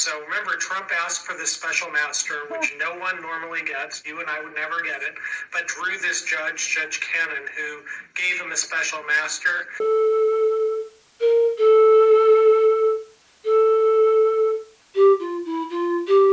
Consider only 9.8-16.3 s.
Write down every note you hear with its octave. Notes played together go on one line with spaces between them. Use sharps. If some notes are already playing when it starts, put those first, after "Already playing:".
Already playing: A4
A#4
A4
A4
G4
F4
E4
F4
G4